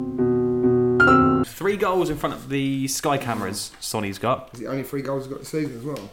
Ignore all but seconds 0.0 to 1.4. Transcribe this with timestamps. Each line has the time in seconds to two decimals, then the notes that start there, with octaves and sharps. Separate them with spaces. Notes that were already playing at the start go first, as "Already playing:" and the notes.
Already playing: B2 C4
0.18 B2
0.63 B2
1.00 F6
1.07 C4 E6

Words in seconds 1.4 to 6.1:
Three goals in front of the Sky cameras Sonny's got. Is it only three goals he's got this season as well?